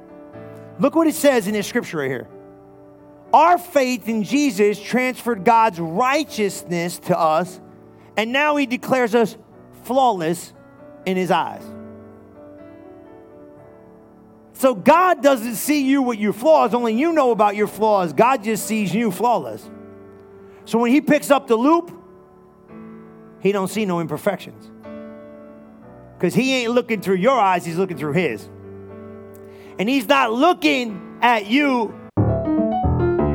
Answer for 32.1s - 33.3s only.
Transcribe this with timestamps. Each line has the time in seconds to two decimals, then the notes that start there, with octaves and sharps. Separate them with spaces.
32.17 D1
32.29 E5
32.45 D#4
32.57 A3
32.72 F#5
32.83 E1
32.99 F4
33.19 D2